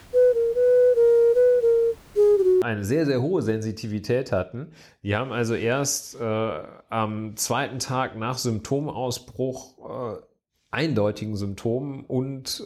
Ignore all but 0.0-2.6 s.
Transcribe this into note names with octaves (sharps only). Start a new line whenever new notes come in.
B4
A#4
B4
A#4
B4
A#4
G#4
G4
F#4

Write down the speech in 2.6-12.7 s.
eine sehr, sehr hohe Sensitivität hatten. Die haben also erst äh, am zweiten Tag nach Symptomausbruch äh, eindeutigen Symptomen und